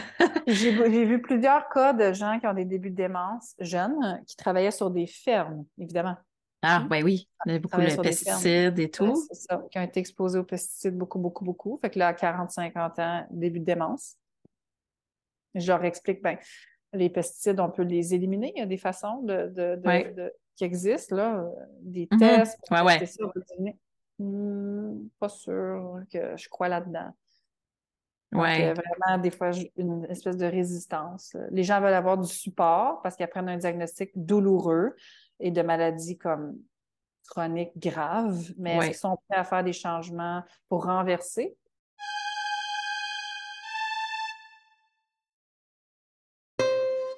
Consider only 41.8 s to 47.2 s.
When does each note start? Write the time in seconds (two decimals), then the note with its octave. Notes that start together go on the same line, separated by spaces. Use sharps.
41.97 G#5 G6
43.61 A5
46.59 C5